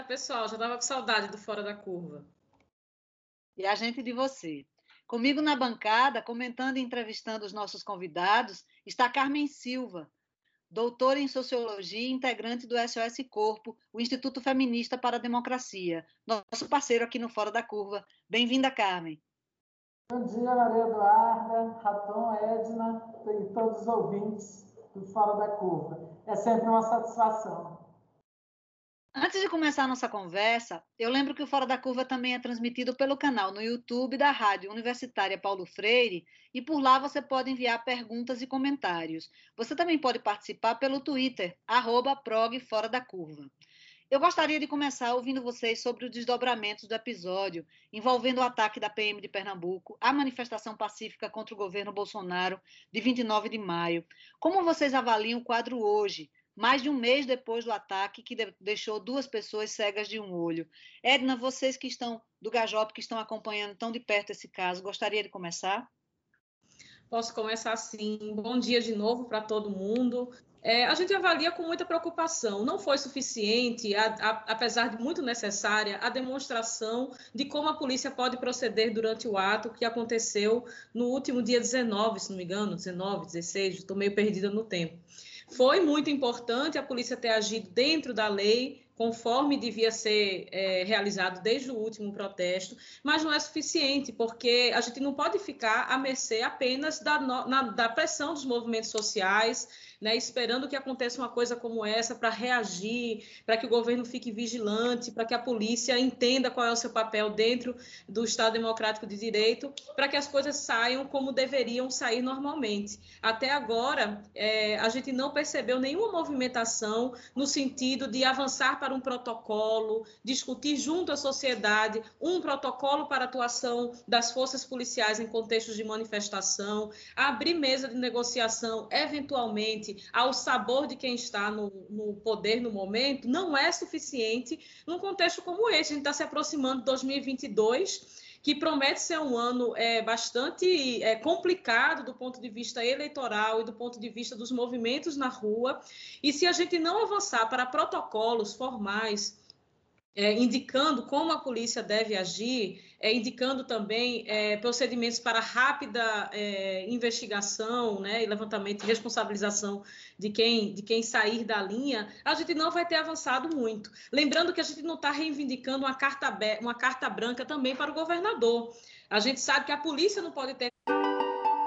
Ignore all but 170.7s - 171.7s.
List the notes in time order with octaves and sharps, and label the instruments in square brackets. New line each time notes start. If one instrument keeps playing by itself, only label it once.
[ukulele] D4 G4 B4 A#5
B5
A#5
A5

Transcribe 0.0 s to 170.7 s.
pessoal. Já estava com saudade do Fora da Curva. E a gente de você. Comigo na bancada, comentando e entrevistando os nossos convidados, está Carmen Silva, doutora em Sociologia e integrante do SOS Corpo, o Instituto Feminista para a Democracia, nosso parceiro aqui no Fora da Curva. Bem-vinda, Carmen. Bom dia, Maria Eduarda, Raton, Edna e todos os ouvintes do Fora da Curva. É sempre uma satisfação. Antes de começar a nossa conversa, eu lembro que o Fora da Curva também é transmitido pelo canal no YouTube da Rádio Universitária Paulo Freire e por lá você pode enviar perguntas e comentários. Você também pode participar pelo Twitter, arroba. Eu gostaria de começar ouvindo vocês sobre os desdobramentos do episódio envolvendo o ataque da PM de Pernambuco, a manifestação pacífica contra o governo Bolsonaro de 29 de maio. Como vocês avaliam o quadro hoje? Mais de um mês depois do ataque que deixou duas pessoas cegas de um olho. Edna, vocês que estão do Gajop, que estão acompanhando tão de perto esse caso, gostaria de começar? Posso começar sim. Bom dia de novo para todo mundo. É, a gente avalia com muita preocupação. Não foi suficiente, a, a, apesar de muito necessária, a demonstração de como a polícia pode proceder durante o ato que aconteceu no último dia 19, se não me engano, 19, 16, estou meio perdida no tempo. Foi muito importante a polícia ter agido dentro da lei, conforme devia ser é, realizado desde o último protesto, mas não é suficiente, porque a gente não pode ficar à mercê apenas da, na, da pressão dos movimentos sociais, né, esperando que aconteça uma coisa como essa para reagir, para que o governo fique vigilante, para que a polícia entenda qual é o seu papel dentro do Estado Democrático de Direito, para que as coisas saiam como deveriam sair normalmente. Até agora, é, a gente não percebeu nenhuma movimentação no sentido de avançar para um protocolo, discutir junto à sociedade um protocolo para atuação das forças policiais em contextos de manifestação, abrir mesa de negociação, eventualmente, ao sabor de quem está no, no poder no momento, não é suficiente num contexto como esse. A gente está se aproximando de 2022 que promete ser um ano é, bastante é, complicado do ponto de vista eleitoral e do ponto de vista dos movimentos na rua. E se a gente não avançar para protocolos formais é, indicando como a polícia deve agir, é, indicando também é, procedimentos para rápida é, investigação né, e levantamento e responsabilização de quem, de quem sair da linha, a gente não vai ter avançado muito. Lembrando que a gente não está reivindicando uma carta, uma carta branca também para o governador. A gente sabe que a polícia não pode ter